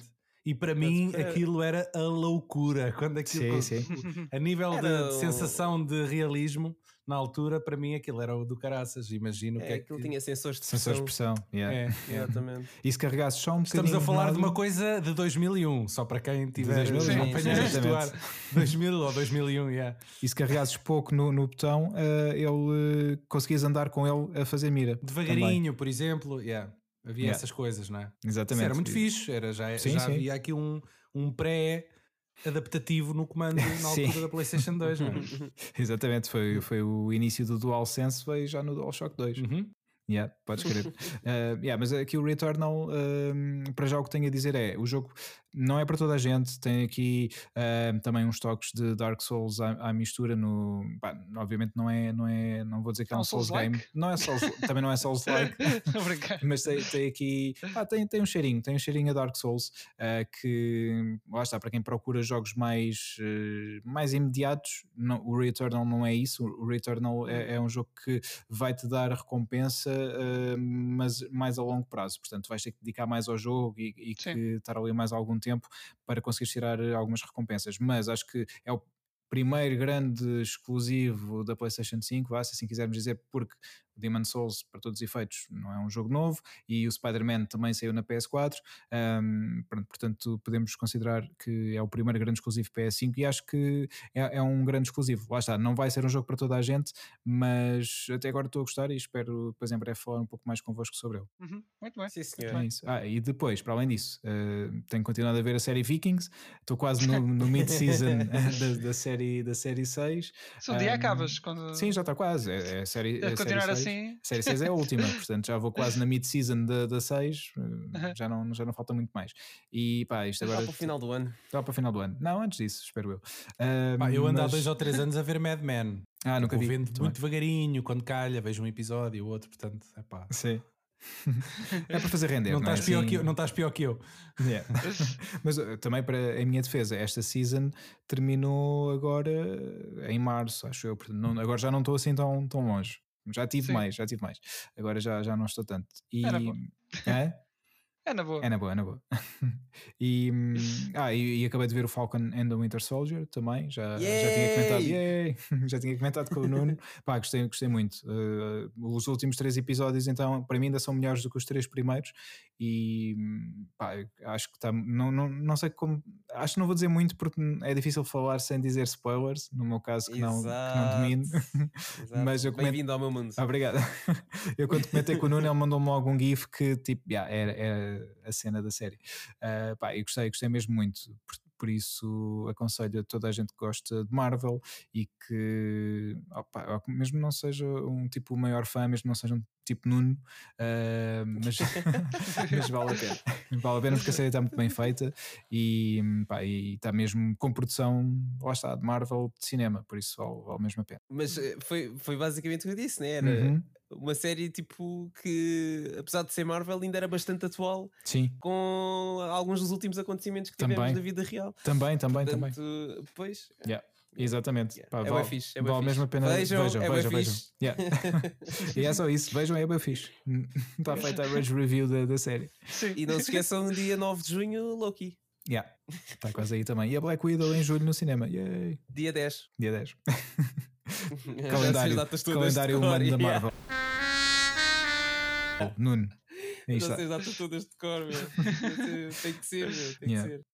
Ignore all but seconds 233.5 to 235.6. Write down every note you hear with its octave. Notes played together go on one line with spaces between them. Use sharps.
C4
C#4
D#4
D4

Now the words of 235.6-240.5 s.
Yeah. Nuno. Não sei datas todas de cor, Tem que ser, meu. Tem yeah. que ser.